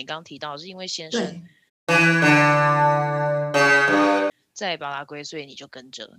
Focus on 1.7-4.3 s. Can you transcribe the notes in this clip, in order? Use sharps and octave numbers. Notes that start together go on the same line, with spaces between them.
E3
D3
C#3
G2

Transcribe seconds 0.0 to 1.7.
你刚刚提到是因为先生。